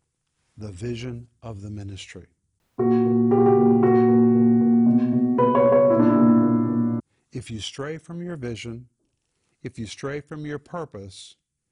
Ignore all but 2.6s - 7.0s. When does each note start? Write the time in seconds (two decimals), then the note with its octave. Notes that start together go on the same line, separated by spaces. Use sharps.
2.78 A#2 F#4
3.05 A#2
3.31 A#2 G4
3.38 F#4
3.46 G4
3.57 A#2
3.82 A#2 F#4
4.08 A#2
4.34 A#2
4.61 A#2
4.86 B2
5.12 B2
5.38 B2 B4
5.55 C#5
5.64 B2
5.72 C#5
5.90 A#2 E4
6.00 D4
6.09 E4
6.16 A#2
6.42 A#2
6.68 A#2